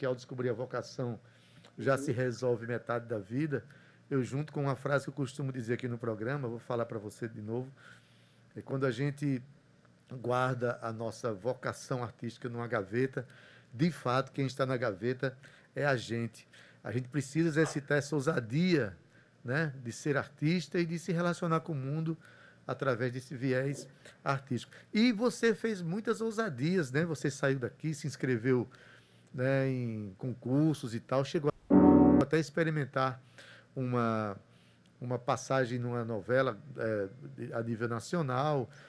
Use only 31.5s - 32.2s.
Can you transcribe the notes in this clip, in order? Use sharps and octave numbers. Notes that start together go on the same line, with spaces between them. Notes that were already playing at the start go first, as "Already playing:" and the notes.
E2 D3 F#3 C#4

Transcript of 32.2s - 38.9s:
até a experimentar uma, uma passagem numa novela é, a nível nacional,